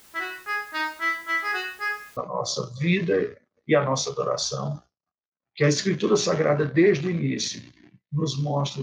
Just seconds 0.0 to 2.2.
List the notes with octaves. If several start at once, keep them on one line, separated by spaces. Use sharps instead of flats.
E4
F#4
G#4
D#4
E4
E4
G#4
F#4
G#4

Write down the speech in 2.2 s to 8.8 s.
a nossa vida e a nossa adoração, que a Escritura Sagrada, desde o início, nos mostra